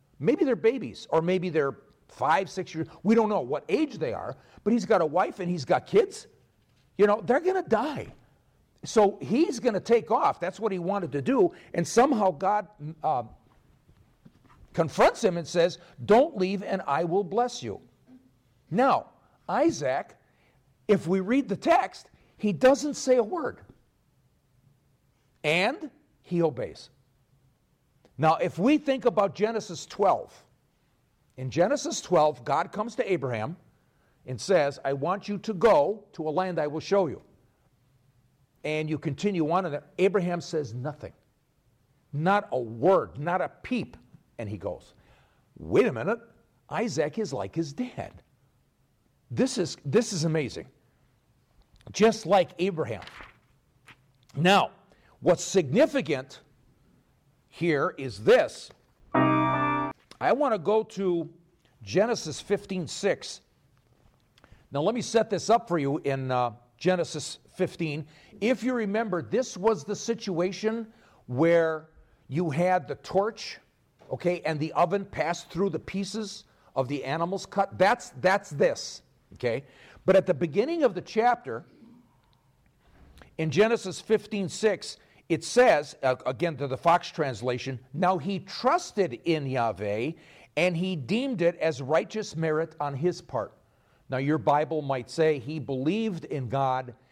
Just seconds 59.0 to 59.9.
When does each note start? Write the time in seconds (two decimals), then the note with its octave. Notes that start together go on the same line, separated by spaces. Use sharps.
59.14 C2 D#4 D6
59.54 D4